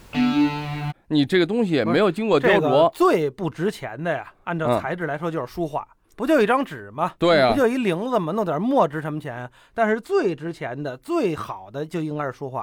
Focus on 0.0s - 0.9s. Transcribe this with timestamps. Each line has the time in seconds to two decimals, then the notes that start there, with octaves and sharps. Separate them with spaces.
0.15 D3 B3
0.34 D4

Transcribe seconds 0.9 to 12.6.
你这个东西也没有经过雕这个琢，最不值钱的呀，按照嗯材质来说就是书画。不就一张纸吗？对啊不就一铃子吗？弄点墨值什么钱？但是最值钱的、最好的就应该是书画。